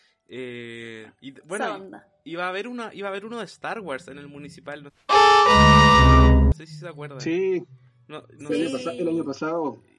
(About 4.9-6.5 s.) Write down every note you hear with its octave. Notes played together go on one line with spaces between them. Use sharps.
G#4 A4 D6
D2 G#3 B4 A#5
C#2 C3 G#3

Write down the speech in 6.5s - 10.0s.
sé si se acuerdan. Sí. No, El año pasado.